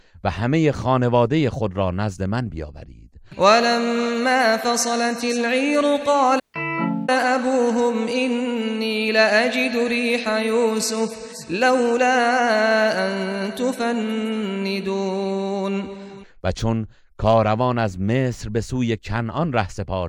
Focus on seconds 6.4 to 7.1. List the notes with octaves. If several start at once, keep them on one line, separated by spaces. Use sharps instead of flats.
D3 E4
F3 A3 C#4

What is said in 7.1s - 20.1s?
أبوهم إني لأجد ريح يوسف لولا أن تفندون. و چون کاروان از مصر به سوی کنعان رهسپار